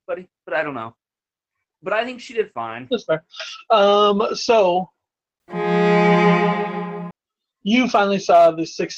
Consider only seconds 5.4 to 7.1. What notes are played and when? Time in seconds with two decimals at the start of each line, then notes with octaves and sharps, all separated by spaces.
5.52 F3 G#3